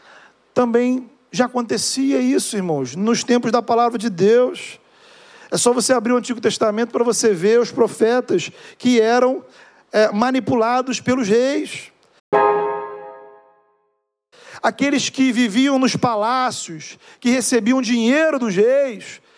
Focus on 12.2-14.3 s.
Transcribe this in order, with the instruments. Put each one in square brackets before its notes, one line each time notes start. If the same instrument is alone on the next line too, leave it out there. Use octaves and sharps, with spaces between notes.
[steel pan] G#4 C5 E5 G#5 A#5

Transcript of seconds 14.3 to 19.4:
Aqueles que viviam nos palácios, que recebiam dinheiro dos reis